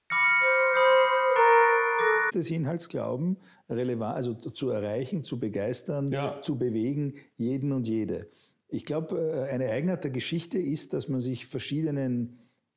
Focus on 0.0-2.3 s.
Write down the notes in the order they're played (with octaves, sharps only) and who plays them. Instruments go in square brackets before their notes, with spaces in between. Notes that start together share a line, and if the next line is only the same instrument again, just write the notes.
[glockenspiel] B5 D6 F6 A#6 C#7
[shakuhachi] C5
[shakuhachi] C5 [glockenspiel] B5 D#6 G6 C7
[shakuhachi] B4
[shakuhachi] A#4 [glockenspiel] A#5 C#6 F#6 A6 D7
[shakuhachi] A4 [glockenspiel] D6 F#6 A#6